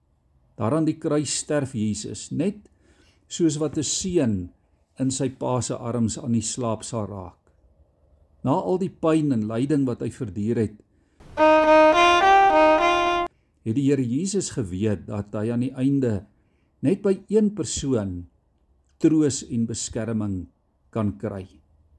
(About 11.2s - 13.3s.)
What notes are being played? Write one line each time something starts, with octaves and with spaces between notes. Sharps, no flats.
D#4
D#4
F4
G4
D#4
F4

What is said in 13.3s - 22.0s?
het die Here Jesus geweet dat hy aan die einde net by een persoon troos en beskerming kan kry.